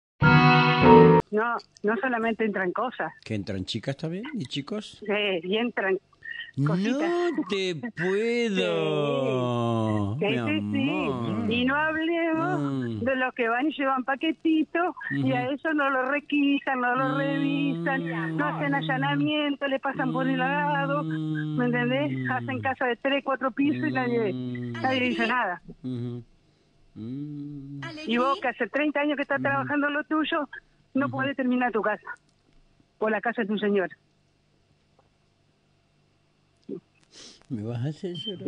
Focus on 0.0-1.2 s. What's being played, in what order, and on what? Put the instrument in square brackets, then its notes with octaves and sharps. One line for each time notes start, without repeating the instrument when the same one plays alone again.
[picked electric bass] D3 D#3 F#3 [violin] B3 F#4 [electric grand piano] A#5 F6 G#6
[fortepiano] F#2 A3 D4 [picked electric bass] E3 B3 [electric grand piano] A4 C5 A#5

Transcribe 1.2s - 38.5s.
No, no solamente entran cosas, ¿Que entran chicas también y chicos? eh, y entran cositas. No te puedo. Sí, sí, sí. Y no hablemos Mm. de los que van y llevan paquetitos y a eso no lo requisan, no lo Mm. revisan, no hacen allanamiento, le pasan por el lado, ¿me entendés? Hacen casa de tres, cuatro pisos y nadie, Mm. nadie dice nada. Mm. Y vos que hace 30 años que estás trabajando en lo tuyo, no podés terminar tu casa o la casa de tu señor. ¿Me vas a hacer llorar?